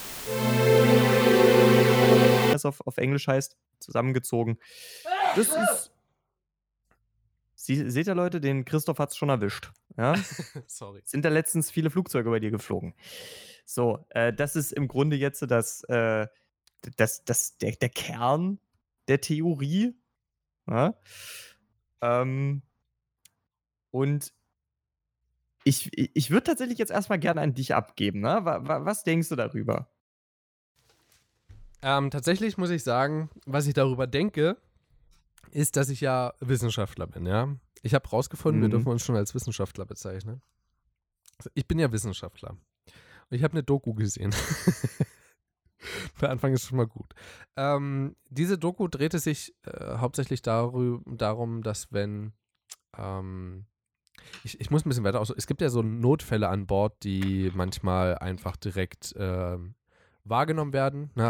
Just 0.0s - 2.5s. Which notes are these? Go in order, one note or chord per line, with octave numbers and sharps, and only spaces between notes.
B2 A3 A4 C5
G4 B4
F#4 A4
A4 C5